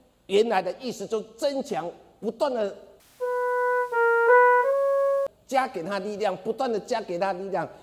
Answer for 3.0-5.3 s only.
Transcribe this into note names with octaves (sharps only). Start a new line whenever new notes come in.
B4
A#4
B4
C#5